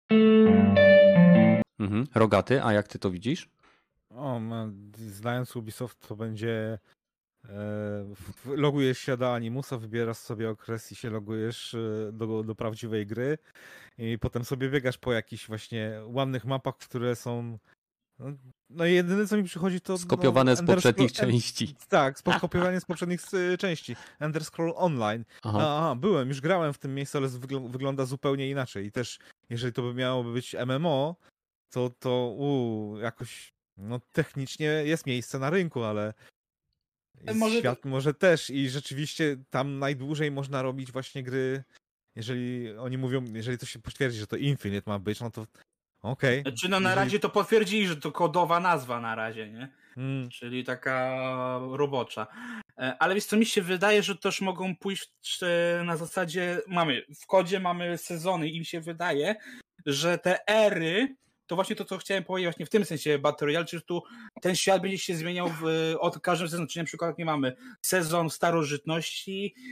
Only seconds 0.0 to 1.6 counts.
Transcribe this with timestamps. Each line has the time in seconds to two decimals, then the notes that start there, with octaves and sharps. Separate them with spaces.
0.11 A3
0.46 G2
0.76 D5
1.15 F3
1.35 A2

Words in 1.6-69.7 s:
Mhm. Rogaty, a jak ty to widzisz? O, znając Ubisoft, to będzie logujesz się do Animusa, wybierasz sobie okres i się logujesz e, do, do prawdziwej gry i potem sobie biegasz po jakichś właśnie ładnych mapach, które są no, no jedyne co mi przychodzi to... Skopiowane no, z poprzednich części. Tak, skopiowane z poprzednich e, części. Ender Scroll Online. Aha. Aha, byłem, już grałem w tym miejscu, ale wygląda zupełnie inaczej. I też, jeżeli to by miało być MMO, to, to uu, jakoś no technicznie jest miejsce na rynku, ale może... świat może też i rzeczywiście tam najdłużej można robić właśnie gry, jeżeli oni mówią, jeżeli to się potwierdzi, że to Infinite ma być, no to okej. Okay. Czy no na jeżeli... razie to potwierdzili, że to kodowa nazwa na razie, nie? Hmm. Czyli taka robocza. E, ale wiesz co, mi się wydaje, że też mogą pójść na zasadzie, mamy, w kodzie mamy sezony i mi się wydaje, że te ery to właśnie to, co chciałem powiedzieć właśnie w tym sensie Battle Royale, czy tu ten świat będzie się zmieniał w, od każdym sezonie, czyli na przykład nie mamy sezon w starożytności,